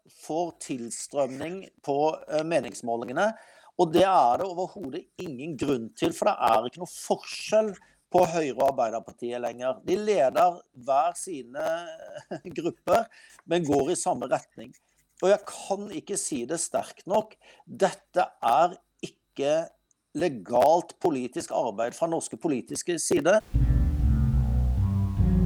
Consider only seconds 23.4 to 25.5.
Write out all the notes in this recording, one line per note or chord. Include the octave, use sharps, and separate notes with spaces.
A1 D2 B2 D3
C2 A2
B1
G2
A1 F2 D#3 F#3